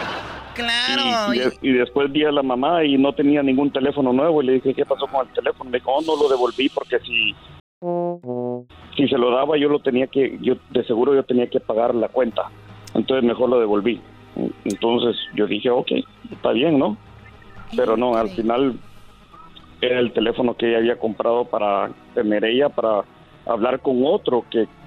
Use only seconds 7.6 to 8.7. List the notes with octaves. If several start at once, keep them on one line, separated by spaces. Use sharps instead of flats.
F3
B2